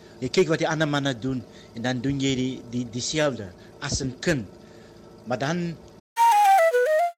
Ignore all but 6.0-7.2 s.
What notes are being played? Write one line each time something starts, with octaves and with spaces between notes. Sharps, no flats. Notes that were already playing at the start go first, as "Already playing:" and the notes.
A#5
G#5
G5
E5
B4
D#5
F5